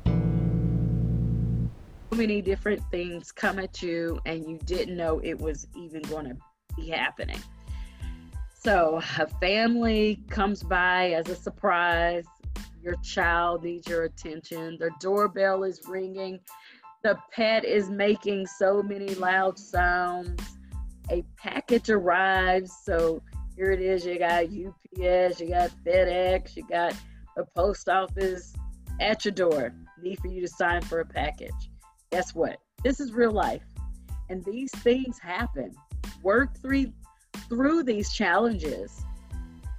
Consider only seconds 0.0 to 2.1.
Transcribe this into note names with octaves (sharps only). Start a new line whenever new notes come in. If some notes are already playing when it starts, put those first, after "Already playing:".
A#1 D3 E3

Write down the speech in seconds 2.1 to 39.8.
many different things come at you and you didn't know it was even going to be happening. So a family comes by as a surprise. Your child needs your attention. The doorbell is ringing. The pet is making so many loud sounds. a package arrives. So here it is. You got UPS, you got FedEx, you got a post office at your door. Need for you to sign for a package. Guess what? This is real life. And these things happen. Work through through these challenges